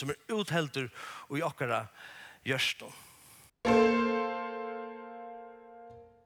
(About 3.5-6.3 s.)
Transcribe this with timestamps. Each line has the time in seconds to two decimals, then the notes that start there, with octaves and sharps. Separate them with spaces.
3.65 A#3 A4 C5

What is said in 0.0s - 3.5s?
som er uthelter i akkurat gjørsten.